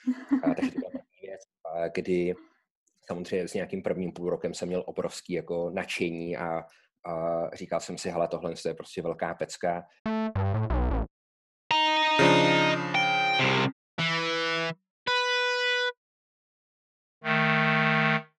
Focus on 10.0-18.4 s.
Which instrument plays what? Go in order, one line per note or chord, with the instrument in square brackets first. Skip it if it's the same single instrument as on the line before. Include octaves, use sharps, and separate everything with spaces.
[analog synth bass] A3
G2
A2
B1
A1
[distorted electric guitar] D#5 A#5
[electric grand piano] C#3 F3 D4
[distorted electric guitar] G5
C2 C3
E3
B4
[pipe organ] D#3 A3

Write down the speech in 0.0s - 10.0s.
A, takže to byla první věc, a, kdy samozřejmě s nějakým prvním půl rokem jsem měl obrovský jako nadšení a, a říkal jsem si, hele, tohle je prostě velká pecka.